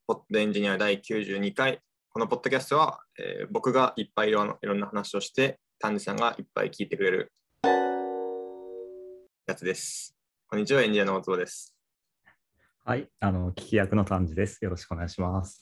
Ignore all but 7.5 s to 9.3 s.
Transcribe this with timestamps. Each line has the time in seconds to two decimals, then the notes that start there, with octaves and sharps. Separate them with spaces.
7.64 C#4 F#4 A#4 B4 D5 F#5 G#5 A5